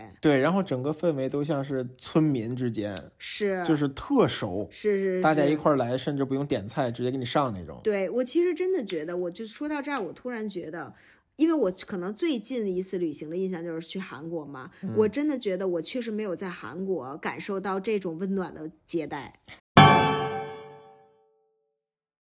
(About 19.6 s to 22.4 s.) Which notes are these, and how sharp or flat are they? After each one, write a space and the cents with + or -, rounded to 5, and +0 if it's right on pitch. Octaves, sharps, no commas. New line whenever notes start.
A4 -5 C#5 +45 G5 -15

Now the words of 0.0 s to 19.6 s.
对，然后整个氛围都像是村民之间，是就是特熟，是是，大家一块儿来，甚至不用点菜，直接给你上那种。对我其实真的觉得，我就说到这儿，我突然觉得，因为我可能最近一次旅行的印象就是去韩国嘛，我真的觉得我确实没有在韩国感受到这种温暖的接待，